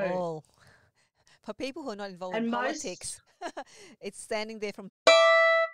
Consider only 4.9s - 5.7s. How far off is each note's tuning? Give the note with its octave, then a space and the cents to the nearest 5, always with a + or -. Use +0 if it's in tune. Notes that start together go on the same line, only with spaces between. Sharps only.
E5 +0 D6 +0